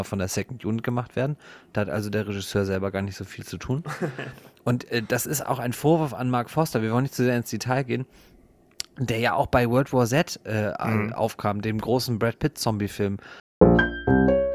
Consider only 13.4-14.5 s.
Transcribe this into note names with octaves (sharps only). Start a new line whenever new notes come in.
A#1
G6
C2
C#5